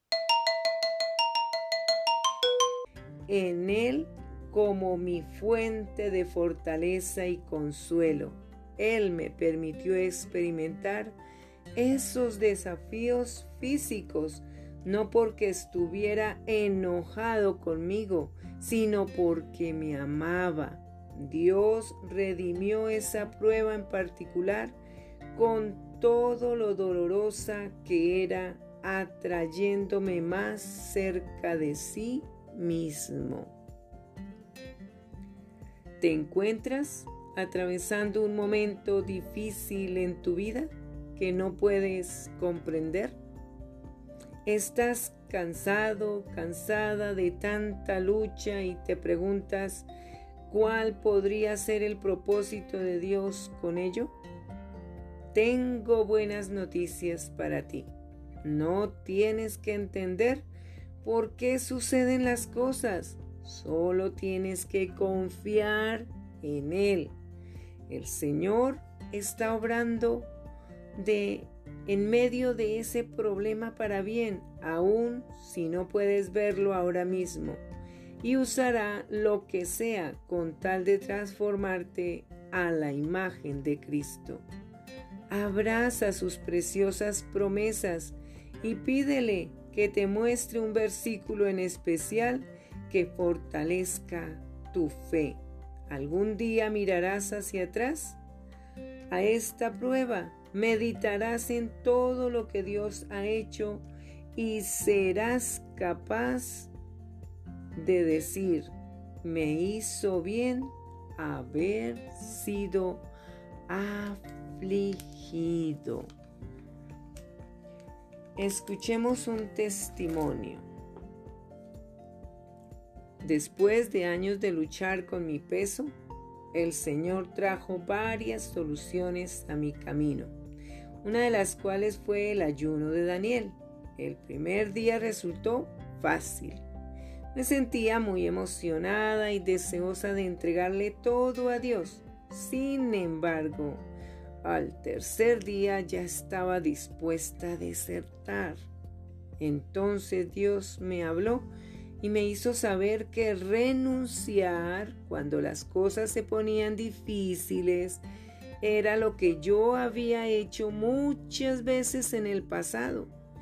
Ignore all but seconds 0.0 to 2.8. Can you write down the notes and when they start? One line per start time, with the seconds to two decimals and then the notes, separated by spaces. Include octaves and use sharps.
0.12 E5
0.29 A#5
0.47 E5
0.65 E5
0.83 E5
1.00 E5
1.19 A#5
1.35 A#5
1.53 E5
1.72 E5
1.88 E5
2.07 A#5
2.24 C6
2.43 B4
2.60 C6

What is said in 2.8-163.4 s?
en Él como mi fuente de fortaleza y consuelo. Él me permitió experimentar esos desafíos físicos, no porque estuviera enojado conmigo, sino porque me amaba. Dios redimió esa prueba en particular con todo lo dolorosa que era atrayéndome más cerca de sí mismo. ¿Te encuentras atravesando un momento difícil en tu vida que no puedes comprender? ¿Estás cansado, cansada de tanta lucha y te preguntas cuál podría ser el propósito de Dios con ello? Tengo buenas noticias para ti. No tienes que entender por qué suceden las cosas. Solo tienes que confiar en Él. El Señor está obrando de en medio de ese problema para bien, aun si no puedes verlo ahora mismo, y usará lo que sea con tal de transformarte a la imagen de Cristo. Abraza sus preciosas promesas y pídele que te muestre un versículo en especial que fortalezca tu fe. ¿Algún día mirarás hacia atrás? a esta prueba. Meditarás en todo lo que Dios ha hecho y serás capaz de decir, me hizo bien haber sido afligido. Escuchemos un testimonio. Después de años de luchar con mi peso, el Señor trajo varias soluciones a mi camino, una de las cuales fue el ayuno de Daniel. El primer día resultó fácil. Me sentía muy emocionada y deseosa de entregarle todo a Dios. Sin embargo, al tercer día ya estaba dispuesta a desertar. Entonces Dios me habló y me hizo saber que renunciar cuando las cosas se ponían difíciles era lo que yo había hecho muchas veces en el pasado